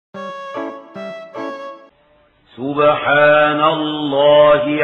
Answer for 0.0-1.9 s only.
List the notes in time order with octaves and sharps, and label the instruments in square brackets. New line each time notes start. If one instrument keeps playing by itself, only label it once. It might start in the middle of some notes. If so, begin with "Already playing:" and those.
[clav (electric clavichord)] G3 [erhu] C#5
[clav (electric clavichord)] C#4 E4 A4 D5
[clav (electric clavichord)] G3 [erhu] E5
[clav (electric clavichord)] C#4 E4 A4 D5 [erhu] C#5